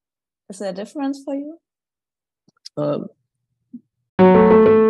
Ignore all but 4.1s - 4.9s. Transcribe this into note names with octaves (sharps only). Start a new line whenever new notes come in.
F#3
A3
A3
A3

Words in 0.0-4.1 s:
Is there a difference for you? Um,